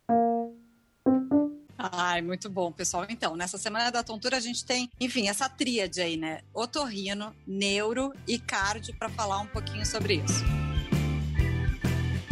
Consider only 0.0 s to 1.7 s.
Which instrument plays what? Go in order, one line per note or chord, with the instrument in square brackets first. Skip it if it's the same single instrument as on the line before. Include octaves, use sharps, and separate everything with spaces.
[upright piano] A#3
C4
D4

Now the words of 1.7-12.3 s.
Ai, muito bom, pessoal. Então, nessa Semana da Tontura a gente tem, enfim, essa tríade aí, né? Otorrino, neuro e cardio para falar um pouquinho sobre isso.